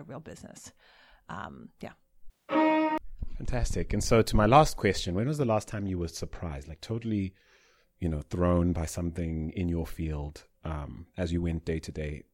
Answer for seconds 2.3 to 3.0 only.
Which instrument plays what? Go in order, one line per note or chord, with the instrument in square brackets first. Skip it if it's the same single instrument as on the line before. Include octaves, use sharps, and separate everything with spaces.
[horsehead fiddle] D#4